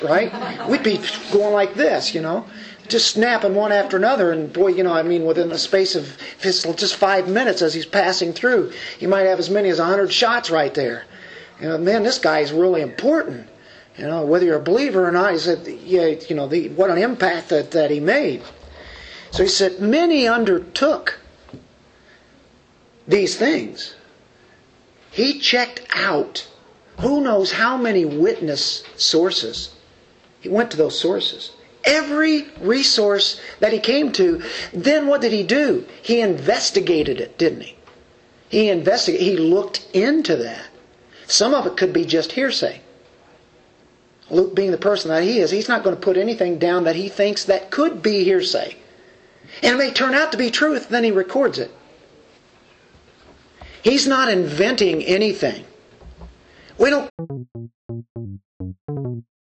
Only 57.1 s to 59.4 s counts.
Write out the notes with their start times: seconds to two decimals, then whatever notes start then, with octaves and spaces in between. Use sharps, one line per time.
57.19 E3
57.30 C#3
57.37 B2
57.55 A#2
57.89 A#2
58.16 A#2
58.25 G2
58.60 F#2
58.88 D3
58.97 C#3
59.05 B2
59.14 A#2